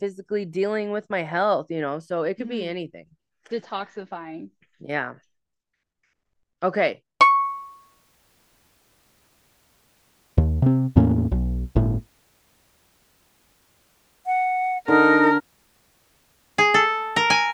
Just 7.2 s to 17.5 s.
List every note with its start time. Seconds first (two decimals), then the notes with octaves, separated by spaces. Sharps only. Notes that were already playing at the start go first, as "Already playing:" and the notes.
7.21 C#6
10.38 D#2
10.62 C3 C4
10.96 E2 A2 A#3 C#4
11.32 B1
11.76 G1 A2
14.26 F#5
14.88 D3 D#4 A#4
16.58 G#4
16.74 A4
17.16 A#4
17.30 G#5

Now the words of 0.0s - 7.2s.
physically dealing with my health. You know, so it could be anything. Detoxifying. Yeah. Okay.